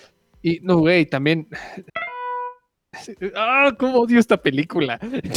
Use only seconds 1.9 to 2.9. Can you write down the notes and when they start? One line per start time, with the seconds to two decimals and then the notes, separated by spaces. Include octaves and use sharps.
1.96 E5
2.02 F5
2.07 B4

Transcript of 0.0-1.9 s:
Y no, güey, también.